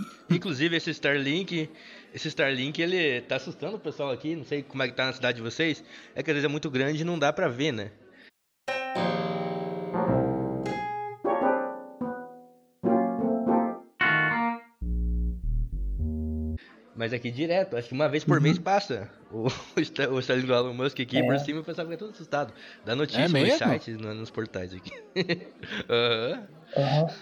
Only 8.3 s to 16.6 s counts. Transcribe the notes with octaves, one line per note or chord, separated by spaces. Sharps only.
C4 G5
A#1 D#2
F3 F#3 A3 A#3
C2 B2 C4 A#4
G#4
D4 F4 G4 G#4 A#4 C#5
C4 D4 G4 G#4 B4
B3
F#3 A#3 C#4 F4 G4
A3 A#3 C4
A#3 C4 D#4 F4 G4 A4
D#3 A3 F4 F#4
A#3
A#1
D#1
G1
D#2